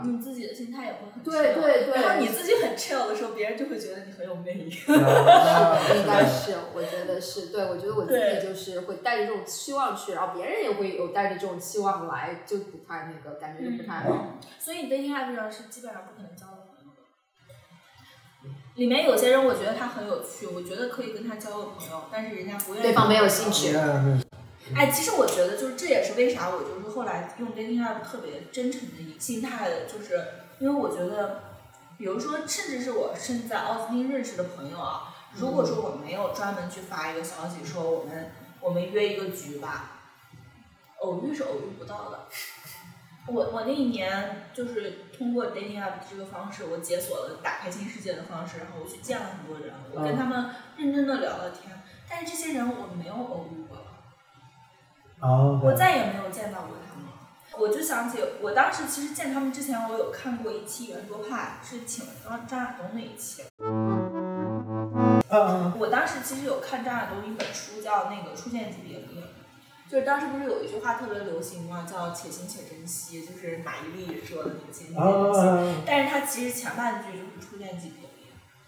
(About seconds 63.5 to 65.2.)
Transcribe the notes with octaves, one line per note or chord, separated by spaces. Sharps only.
A2 A4
F#3 G4
F#3 E4
A2 D#4
B3
A2
A3
A2
B3